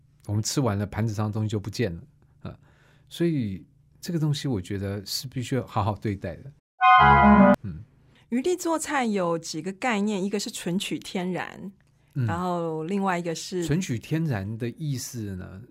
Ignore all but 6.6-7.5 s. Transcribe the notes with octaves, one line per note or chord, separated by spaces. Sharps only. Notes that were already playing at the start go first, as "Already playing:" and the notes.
F#5 C6 D#6
C#2 C#3 F5 G#5 B5
G#3
G3 B3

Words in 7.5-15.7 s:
嗯，余力做菜有几个概念，一个是纯取天然。然后另外一个是纯取天然的意思呢？